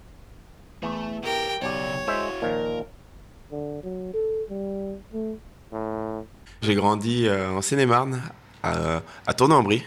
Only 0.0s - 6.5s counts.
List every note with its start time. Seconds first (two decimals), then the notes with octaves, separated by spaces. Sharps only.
0.83 E2 E3 A3
1.23 D2 G4 A#4 G5
1.62 B1 C#3 G4 C#5 D5
2.08 G#3 E4 F#4 C5 E5
2.42 A#2 D#3 F3 A#4
3.51 D3
3.84 F#3
4.14 A4
4.49 G3
5.13 A3
5.72 A2